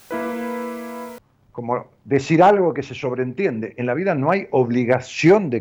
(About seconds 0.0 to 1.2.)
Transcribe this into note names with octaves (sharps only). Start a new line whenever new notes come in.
A#3 E4 B4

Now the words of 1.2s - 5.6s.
como decir algo que se sobreentiende. En la vida no hay obligación de